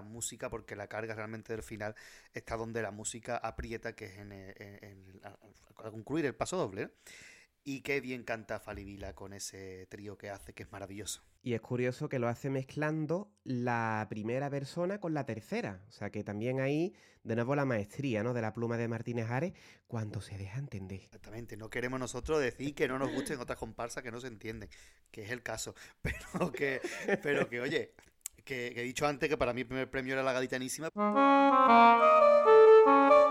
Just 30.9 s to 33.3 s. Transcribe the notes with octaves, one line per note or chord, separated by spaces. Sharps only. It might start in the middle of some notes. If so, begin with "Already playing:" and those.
G#3
C#4
C4
A#3
D#5
D5
A4
A4
C#4
D5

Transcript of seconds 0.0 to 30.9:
música porque la carga realmente del final está donde la música aprieta, que es en, al concluir el paso doble. Y qué bien canta Falivila con ese trío que hace, que es maravilloso. Y es curioso que lo hace mezclando la primera persona con la tercera. O sea que también ahí, de nuevo, la maestría, ¿no? De la pluma de Martínez Ares, cuando se deja entender. Exactamente, no queremos nosotros decir que no nos gusten otras comparsas que no se entienden, que es el caso. Pero que, pero que oye, que, he dicho antes que para mí el primer premio era la gaditanísima,